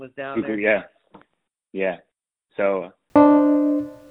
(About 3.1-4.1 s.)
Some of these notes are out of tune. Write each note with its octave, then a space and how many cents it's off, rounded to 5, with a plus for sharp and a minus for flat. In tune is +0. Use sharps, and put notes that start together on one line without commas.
D4 +0 C5 -15 D#5 +0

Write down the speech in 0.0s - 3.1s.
was down Luke, there. Yeah, yeah. So